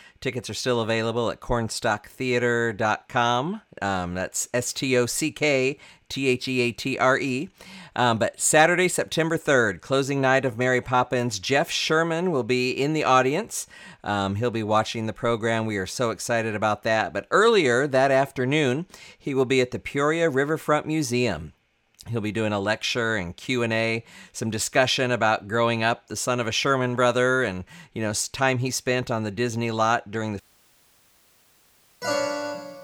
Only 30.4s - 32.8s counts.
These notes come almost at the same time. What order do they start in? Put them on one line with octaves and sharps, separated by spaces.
B4 F5 D4 C#5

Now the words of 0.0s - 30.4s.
Tickets are still available at cornstocktheatre.com. Um, that's S T O C K T H E A T R E. Um, but Saturday, September 3rd, closing night of Mary Poppins, Jeff Sherman will be in the audience. Um, he'll be watching the program. We are so excited about that. But earlier that afternoon, he will be at the Peoria Riverfront Museum. He'll be doing a lecture and Q&A, some discussion about growing up the son of a Sherman brother and, you know, time he spent on the Disney lot during the